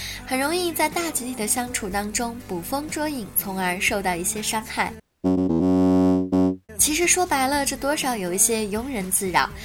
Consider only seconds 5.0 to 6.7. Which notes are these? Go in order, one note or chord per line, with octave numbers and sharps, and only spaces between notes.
F#2
F#2
E2
F#2
F#2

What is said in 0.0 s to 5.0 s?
很容易在大集体的相处当中捕风捉影，从而受到一些伤害。